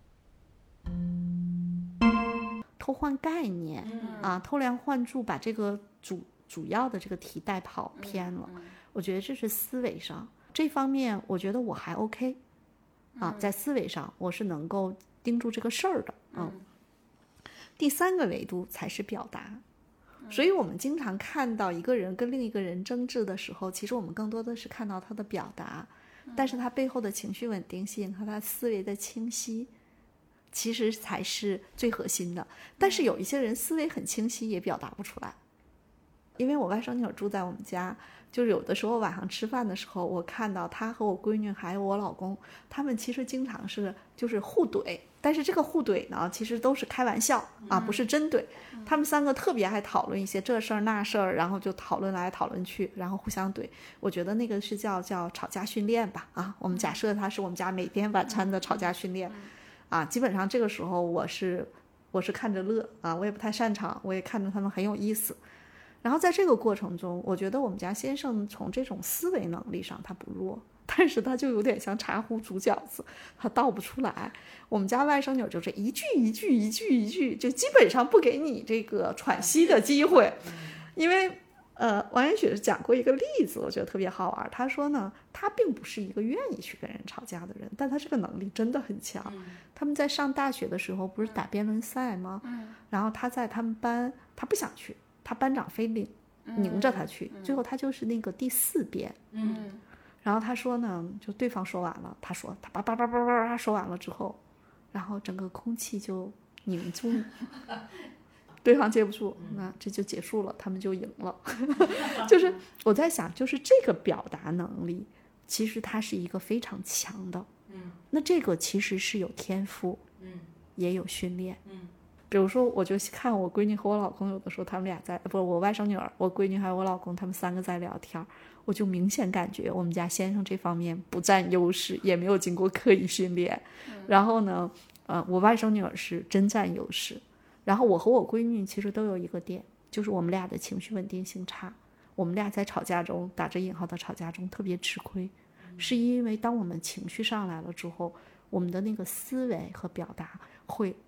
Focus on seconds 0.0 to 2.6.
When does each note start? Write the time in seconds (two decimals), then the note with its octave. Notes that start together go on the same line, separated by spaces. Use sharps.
0.84 F2 F3
2.01 A3 A#3 C6 E7